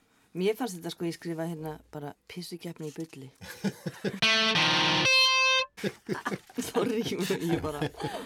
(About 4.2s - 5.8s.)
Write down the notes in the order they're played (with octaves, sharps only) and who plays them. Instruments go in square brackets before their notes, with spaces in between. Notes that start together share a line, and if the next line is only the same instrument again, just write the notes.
[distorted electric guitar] A3
D#3 F3
C5